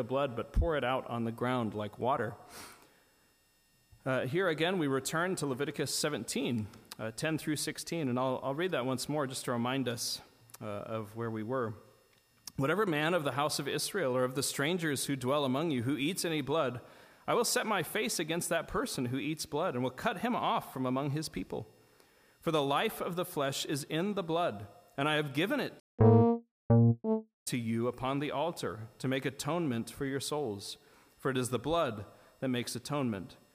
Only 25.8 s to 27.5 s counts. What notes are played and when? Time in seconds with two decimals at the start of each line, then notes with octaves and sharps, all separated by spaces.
26.00 A2 A#3
26.70 A#2
27.04 A3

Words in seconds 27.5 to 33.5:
to you upon the altar to make atonement for your souls. For it is the blood that makes atonement